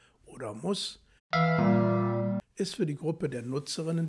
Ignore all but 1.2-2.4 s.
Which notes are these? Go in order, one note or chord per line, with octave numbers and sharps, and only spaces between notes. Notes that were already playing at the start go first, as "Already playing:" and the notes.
E3 E5 F5
A#2 G3